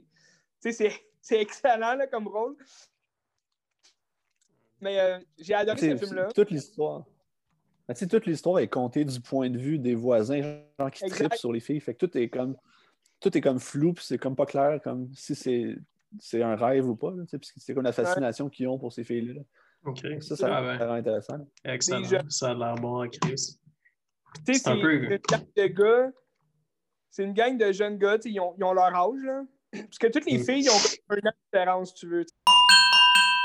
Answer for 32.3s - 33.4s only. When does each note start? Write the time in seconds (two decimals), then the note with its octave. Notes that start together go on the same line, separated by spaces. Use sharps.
32.47 B5
32.69 G6 E7 G7
32.93 B5
33.15 G6 E7 G7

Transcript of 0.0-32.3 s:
tu sais, c'est, c'est excellent là, comme rôle. Mais euh, j'ai adoré ce film-là. Toute l'histoire. Ben, tu toute l'histoire est contée du point de vue des voisins, gens qui Exact. trippent sur les filles. Fait que tout est comme tout est comme flou, puis c'est comme pas clair comme si c'est c'est un rêve ou pas. là, parce que c'est comme la fascination qu'ils ont pour ces filles-là. OK. Ça, ça Ah, rend intéressant. là. excellent. Ça a l'air bon en crise. Tu sais, C'est un c'est peu- une gang de gars. C'est une gang de jeunes gars, tu sais, ils ont, ils ont leur âge, là. Parce que toutes les Mm. filles, ils ont un an de différence, si tu veux. Tu